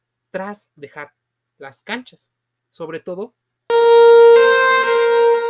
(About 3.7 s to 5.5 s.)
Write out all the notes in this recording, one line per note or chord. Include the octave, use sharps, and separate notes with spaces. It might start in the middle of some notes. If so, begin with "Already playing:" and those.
Already playing: A#4
C5
A#4